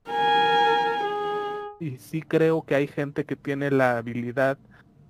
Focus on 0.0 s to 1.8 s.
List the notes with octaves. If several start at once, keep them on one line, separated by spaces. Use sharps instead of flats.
A#4 G#5
G#4